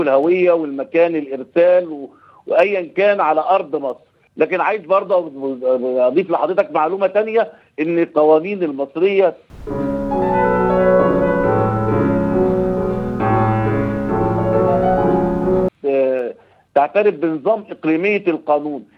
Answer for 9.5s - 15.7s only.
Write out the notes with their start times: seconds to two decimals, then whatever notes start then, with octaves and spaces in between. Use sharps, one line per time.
9.67 C#3 G#3
10.11 B2 F#3 G#5
10.22 A5
10.33 B4
10.44 A4
10.55 B2 F#3 A4
10.70 C#5
10.77 B4
10.99 C#3 F3 G#3 C#5
11.21 B4
11.43 A2 G#3 A4
11.88 C#3 F3 G#3
12.32 B2 F#3
12.77 B2 G#3
13.20 A2 G#3 G#4
13.65 C#3 G#3
14.09 A2 F3 G#3 A4
14.38 C#5
14.53 B2 F#3 A4
14.68 F5
14.83 F#5
14.97 C#3 F3 G#3 G#5
15.42 B2 F#3